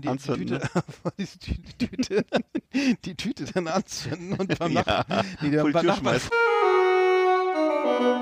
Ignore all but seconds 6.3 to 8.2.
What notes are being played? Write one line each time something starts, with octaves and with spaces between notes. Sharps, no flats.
A#4
G#4
F#4
D#4
D4
B3
B3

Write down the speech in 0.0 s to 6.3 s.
die, die Tüte, diese die Tüte, die Tüte dann anzünden und beim Ja, Nachbarn, nee, die beim Nachbarn schmeißen.